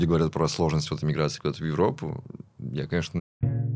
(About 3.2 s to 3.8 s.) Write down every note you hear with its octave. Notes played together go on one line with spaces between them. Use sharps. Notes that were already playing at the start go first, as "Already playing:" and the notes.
A#2 C#3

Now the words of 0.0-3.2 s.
говорят про сложность вот миграции куда-то в Европу, я, конечно,